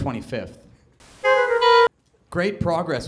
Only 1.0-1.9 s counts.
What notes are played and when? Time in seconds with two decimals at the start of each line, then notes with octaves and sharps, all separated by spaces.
1.24 G#4 C5
1.36 B4
1.49 A#4
1.61 A#4 B4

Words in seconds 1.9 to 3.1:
Great progress